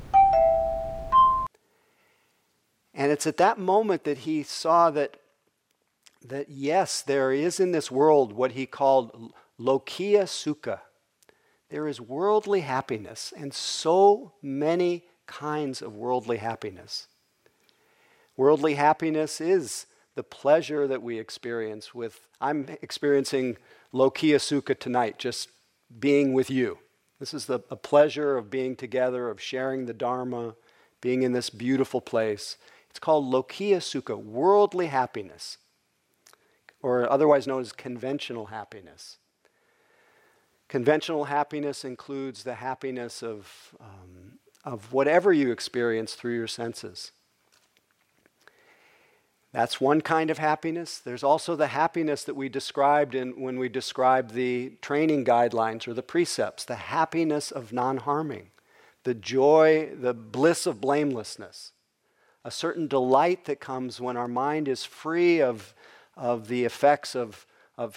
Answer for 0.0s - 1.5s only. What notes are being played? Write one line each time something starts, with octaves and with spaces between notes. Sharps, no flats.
G5
E5
C6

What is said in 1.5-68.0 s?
And it's at that moment that he saw that, that yes, there is in this world what he called lokiya sukha. There is worldly happiness, and so many kinds of worldly happiness. Worldly happiness is the pleasure that we experience with, I'm experiencing Lokiya Sukha tonight, just being with you. This is the pleasure of being together, of sharing the Dharma, being in this beautiful place. It's called Lokiya Sukha, worldly happiness, or otherwise known as conventional happiness. Conventional happiness includes the happiness of, um, of whatever you experience through your senses. That's one kind of happiness. There's also the happiness that we described in, when we described the training guidelines or the precepts, the happiness of non harming, the joy, the bliss of blamelessness, a certain delight that comes when our mind is free of, of the effects of, of